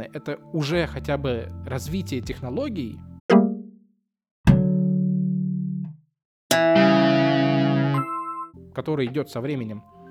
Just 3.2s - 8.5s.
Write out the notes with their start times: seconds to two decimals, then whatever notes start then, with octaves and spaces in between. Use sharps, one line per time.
3.30 G3 A3 A#3 G4 G#4 A#4
4.47 D3 F#3
6.51 E3
6.76 C#3 G3
7.94 C6 E6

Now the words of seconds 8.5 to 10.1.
которое идет со временем